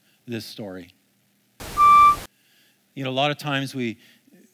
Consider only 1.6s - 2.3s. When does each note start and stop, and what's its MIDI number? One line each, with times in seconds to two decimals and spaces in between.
1.79 2.10 86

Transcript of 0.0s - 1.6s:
this story.